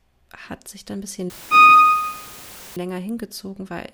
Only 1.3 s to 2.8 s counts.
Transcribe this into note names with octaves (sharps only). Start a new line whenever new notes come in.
D#6